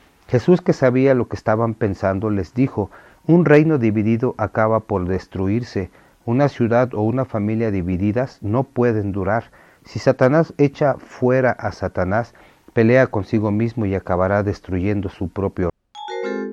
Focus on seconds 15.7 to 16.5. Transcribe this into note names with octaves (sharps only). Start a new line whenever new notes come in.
G#5 A5
F#4 A#4 C5
G#3 C4 F4 G4 A4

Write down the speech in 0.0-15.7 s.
Jesús, que sabía lo que estaban pensando, les dijo, un reino dividido acaba por destruirse. Una ciudad o una familia divididas no pueden durar. Si Satanás echa fuera a Satanás, pelea consigo mismo y acabará destruyendo su propio